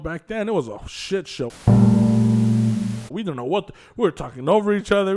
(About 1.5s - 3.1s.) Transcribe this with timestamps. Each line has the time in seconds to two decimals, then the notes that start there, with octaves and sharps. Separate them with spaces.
1.67 A#2 G3 A3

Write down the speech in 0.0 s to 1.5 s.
Back then, it was a shit show.